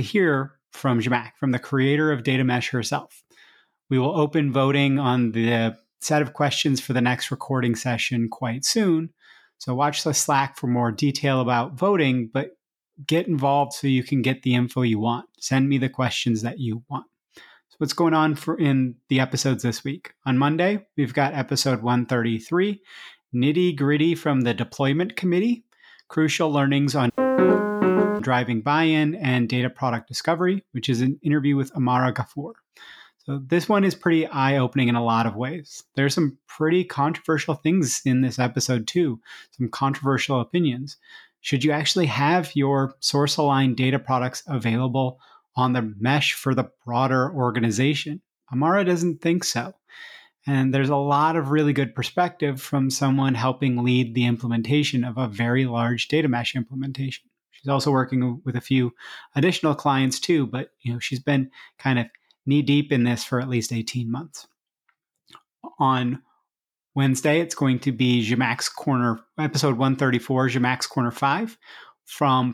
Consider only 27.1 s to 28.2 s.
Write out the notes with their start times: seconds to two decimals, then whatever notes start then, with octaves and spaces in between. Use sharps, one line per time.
27.18 C4
27.38 F#3
27.49 G#3
27.82 F#3
27.97 G#3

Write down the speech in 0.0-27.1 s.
hear from Zhamak, from the creator of Data Mesh herself. We will open voting on the set of questions for the next recording session quite soon. So watch the Slack for more detail about voting, but get involved so you can get the info you want. Send me the questions that you want. So what's going on for in the episodes this week? On Monday, we've got episode 133, nitty gritty from the deployment committee crucial learnings on